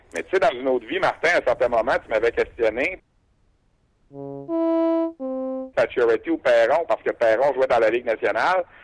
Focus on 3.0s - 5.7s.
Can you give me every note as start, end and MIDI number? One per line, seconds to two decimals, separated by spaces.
4.13 4.44 49
4.49 5.06 64
5.20 5.65 60